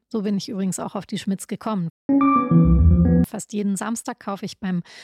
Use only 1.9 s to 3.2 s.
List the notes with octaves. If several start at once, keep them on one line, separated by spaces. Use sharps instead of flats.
C#4
D6
B3
E3
C2
E2
F3
B3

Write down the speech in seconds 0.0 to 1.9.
So bin ich übrigens auch auf die Schmitz gekommen.